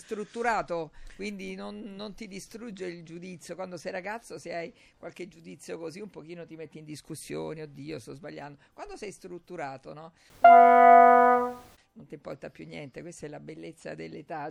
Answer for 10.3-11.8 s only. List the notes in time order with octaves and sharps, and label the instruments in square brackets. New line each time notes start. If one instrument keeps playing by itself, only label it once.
[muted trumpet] B3 [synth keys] F5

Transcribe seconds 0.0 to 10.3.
strutturato, quindi non, non, ti distrugge il giudizio. Quando sei ragazzo, se hai qualche giudizio così, un pochino ti metti in discussione, oddio, sto sbagliando. Quando sei strutturato, no?